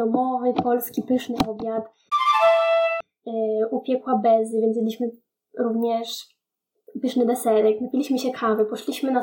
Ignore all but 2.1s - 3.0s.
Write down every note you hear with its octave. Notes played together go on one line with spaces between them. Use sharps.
D6
C6
D6
A5
E5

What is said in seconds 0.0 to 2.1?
domowy, polski, pyszny obiad,